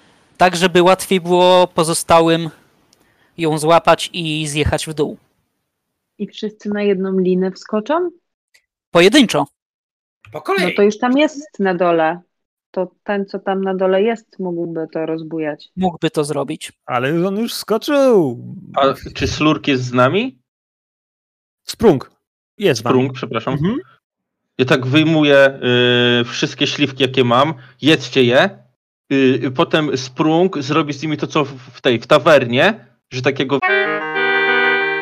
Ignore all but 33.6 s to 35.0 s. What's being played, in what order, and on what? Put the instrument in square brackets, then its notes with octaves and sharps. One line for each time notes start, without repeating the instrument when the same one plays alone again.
[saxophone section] F#4
G#3 G4
D#3
D#3
B3 G4
D#3
B3
D#3
D#3